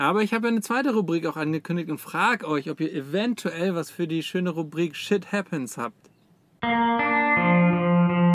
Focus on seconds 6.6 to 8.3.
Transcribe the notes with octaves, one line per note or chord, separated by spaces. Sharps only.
A#3
D4
F3
F3
F3